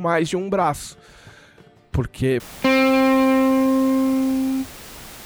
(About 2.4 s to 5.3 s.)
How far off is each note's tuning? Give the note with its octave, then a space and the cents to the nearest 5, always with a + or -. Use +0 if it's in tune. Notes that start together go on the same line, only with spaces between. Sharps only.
C4 +20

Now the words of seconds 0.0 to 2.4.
mais de um braço. Porque